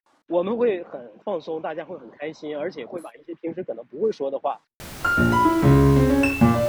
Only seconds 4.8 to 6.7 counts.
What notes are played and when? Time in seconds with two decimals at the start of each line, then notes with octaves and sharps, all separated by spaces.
5.05 F6
5.17 A#1
5.32 B5
5.45 E4
5.62 C#2
5.96 C4
6.09 C#4
6.23 E7
6.41 A#2
6.54 D5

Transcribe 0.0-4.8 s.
我们会很放松，大家会很开心，而且会把一些平时可能不会说的话，